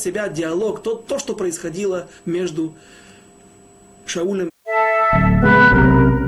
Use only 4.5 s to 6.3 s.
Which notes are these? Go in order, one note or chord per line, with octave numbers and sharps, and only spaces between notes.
A4 E5
D1
C#3 G#3 B3 B5 F#6
B1 C3 C#4 A#4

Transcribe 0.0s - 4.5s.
себя диалог, то, то что происходило между Шаулем